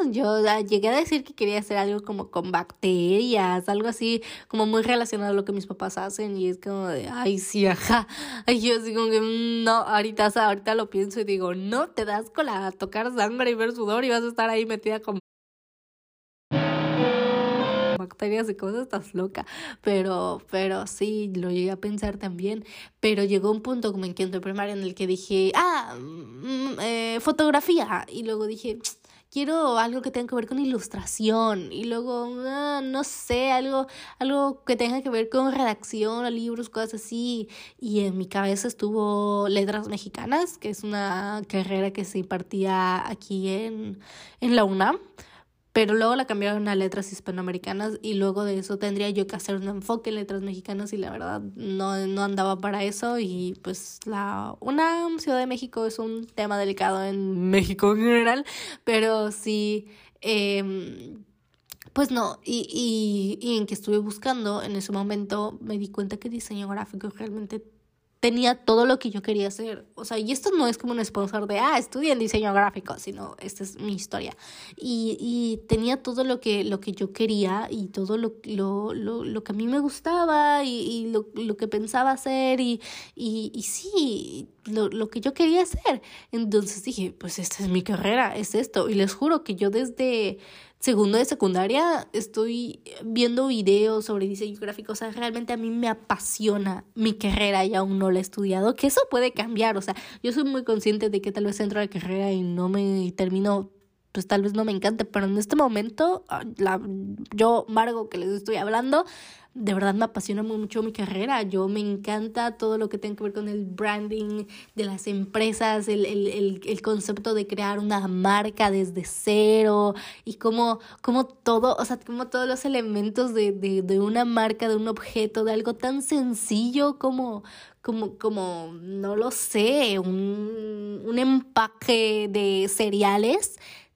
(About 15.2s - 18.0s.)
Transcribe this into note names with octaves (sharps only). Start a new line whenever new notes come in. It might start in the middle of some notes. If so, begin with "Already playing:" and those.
D#3 C#4
A#3 B4
C#2 C5